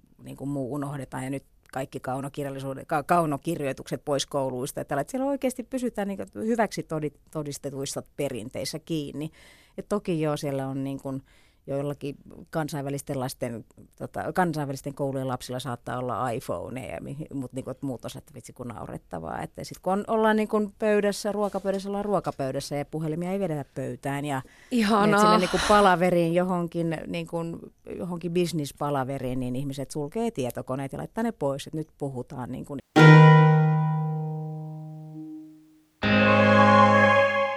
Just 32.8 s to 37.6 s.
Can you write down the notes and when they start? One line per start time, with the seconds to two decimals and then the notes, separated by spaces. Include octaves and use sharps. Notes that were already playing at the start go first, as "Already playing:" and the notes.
32.96 D#3 A#4 B4
36.03 G#2 G#3 C4 C#5 G#5 C6